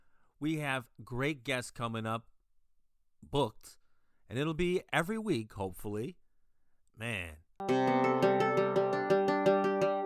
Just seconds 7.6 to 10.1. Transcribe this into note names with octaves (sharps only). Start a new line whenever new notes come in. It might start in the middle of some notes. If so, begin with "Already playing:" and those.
Already playing: G3
C3
B3
A4
G3
A4
G3
G3
D4
G3
D4
G3
G4
G3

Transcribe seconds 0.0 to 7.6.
We have great guests coming up, booked, and it'll be every week, hopefully. Man,